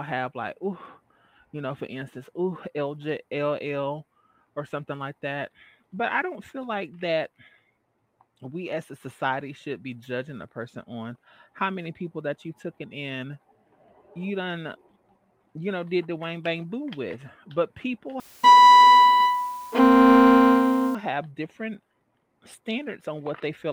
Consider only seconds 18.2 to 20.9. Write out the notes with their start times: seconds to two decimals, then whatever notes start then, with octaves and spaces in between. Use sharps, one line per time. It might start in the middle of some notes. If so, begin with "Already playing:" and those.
18.44 B5
19.73 A#3 C4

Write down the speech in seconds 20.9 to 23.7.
have different standards on what they feel